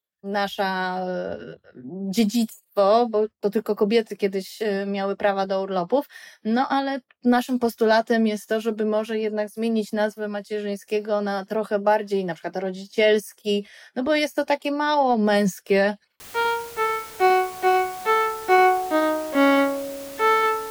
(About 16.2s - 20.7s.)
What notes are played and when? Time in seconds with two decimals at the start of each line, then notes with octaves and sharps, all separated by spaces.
16.35 A#4
16.78 A4
17.20 F#4
17.63 F#4
18.06 A4
18.48 F#4
18.92 D#4
19.34 C#4
20.19 A4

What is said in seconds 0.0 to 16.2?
nasza y, dziedzictwo, bo to tylko kobiety kiedyś y, miały prawa do urlopów, no ale naszym postulatem jest to, żeby może jednak zmienić nazwę macierzyńskiego na trochę bardziej na przykład rodzicielski, no bo jest to takie mało męskie,